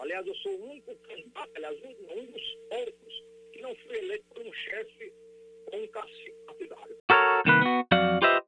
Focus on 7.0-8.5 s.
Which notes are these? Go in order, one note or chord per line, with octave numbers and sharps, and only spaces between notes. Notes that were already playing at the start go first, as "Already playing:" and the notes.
F#4 A4 A#4 C5 C#5
C2 D#3 A#3 B4
B3 F#4
F2 F#3 F#4 D5 F5
F4 G4 B4 C5 D#5 E5